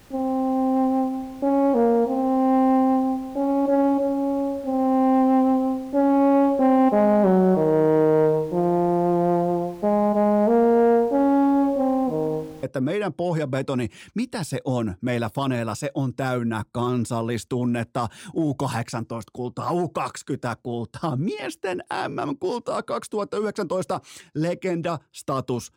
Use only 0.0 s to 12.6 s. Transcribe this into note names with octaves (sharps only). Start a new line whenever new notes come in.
C4
C#4
A#3
C4
C#4
C#4
C#4
C4
C#4
C4
G#3
F#3
D#3
F3
G#3
G#3
A#3
C#4
C4
D#3